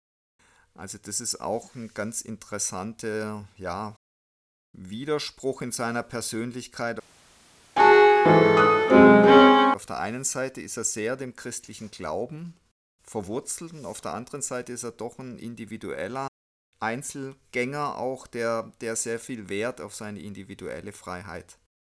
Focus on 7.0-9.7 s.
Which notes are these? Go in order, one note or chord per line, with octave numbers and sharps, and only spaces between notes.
F#4 G#4 G#5 A5
G#2 E3 A4
D#6 F#6
F#2 C3 G#3 C4
C4 C#4 G#4